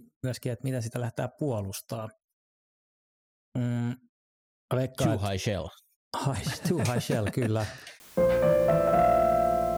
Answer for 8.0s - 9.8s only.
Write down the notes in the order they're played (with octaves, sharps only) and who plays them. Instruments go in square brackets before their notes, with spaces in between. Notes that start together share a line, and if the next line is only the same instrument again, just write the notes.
[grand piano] A#1 C5
E3 D5
E3 E5
E5
A#1 F5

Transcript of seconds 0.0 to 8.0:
myöskin, että miten sitä lähtee puolustaa. Mm, veikkaan, Too high shell. High, too high shell, kyllä.